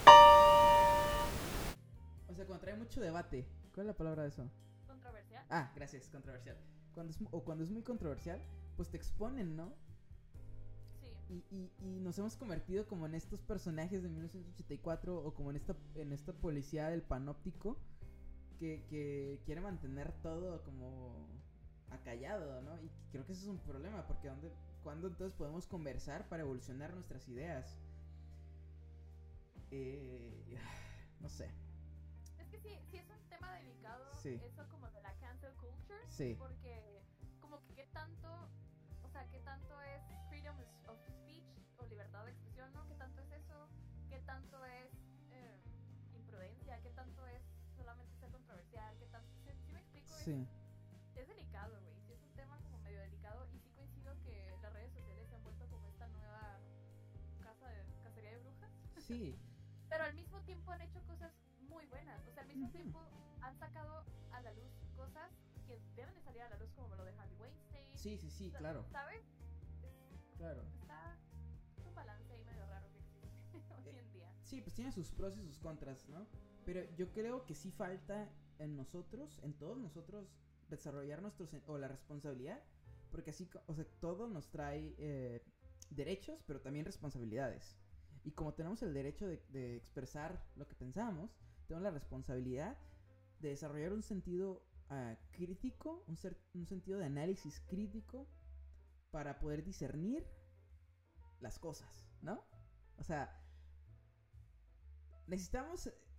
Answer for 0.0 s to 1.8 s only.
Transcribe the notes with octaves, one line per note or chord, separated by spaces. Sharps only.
D5 A#5